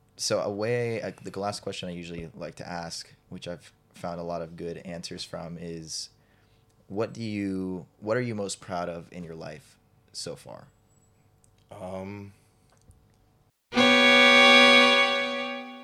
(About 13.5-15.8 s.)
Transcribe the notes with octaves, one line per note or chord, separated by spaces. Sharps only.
B3 G4 C#5